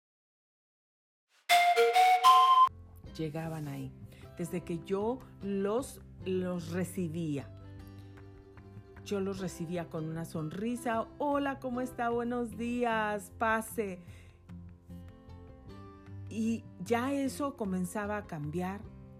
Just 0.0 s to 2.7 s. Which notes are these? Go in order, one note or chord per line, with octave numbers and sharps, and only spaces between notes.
F5
A#4
F#5
C6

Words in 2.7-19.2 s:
llegaban ahí. Desde que yo los, los recibía, yo los recibía con una sonrisa. Hola, ¿cómo está? Buenos días, pase y ya eso comenzaba a cambiar